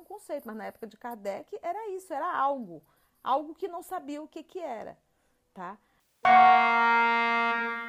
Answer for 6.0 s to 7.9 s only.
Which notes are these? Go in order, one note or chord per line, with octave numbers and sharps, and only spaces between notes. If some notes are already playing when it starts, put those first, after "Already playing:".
A#3 F5 F#5 C#6